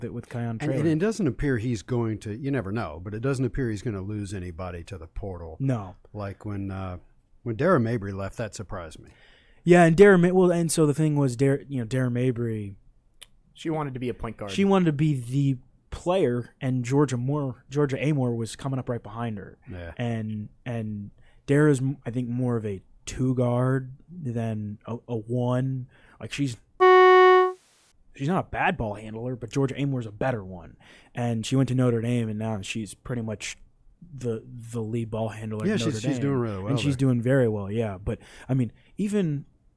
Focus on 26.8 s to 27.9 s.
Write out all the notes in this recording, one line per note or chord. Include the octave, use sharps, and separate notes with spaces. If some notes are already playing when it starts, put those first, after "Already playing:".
F#4